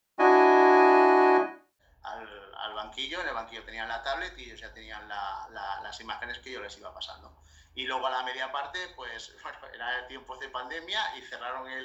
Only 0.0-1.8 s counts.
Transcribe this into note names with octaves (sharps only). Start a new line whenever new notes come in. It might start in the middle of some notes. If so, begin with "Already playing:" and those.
D4 E4 F#4 D#5 G#5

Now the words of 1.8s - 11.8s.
al, al, banquillo, en el banquillo tenían la tablet y ellos ya tenían la, las imágenes que yo les iba pasando. Y luego a la media parte, pues bueno, era tiempo de pandemia y cerraron el